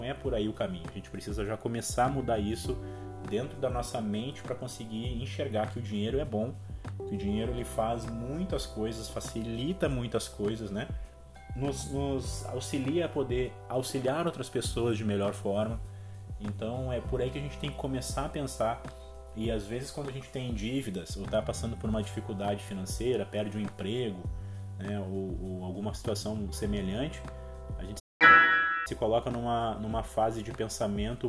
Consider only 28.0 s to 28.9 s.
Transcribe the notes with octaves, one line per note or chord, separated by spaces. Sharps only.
E6 F#6 G#6 A#6 B6 D7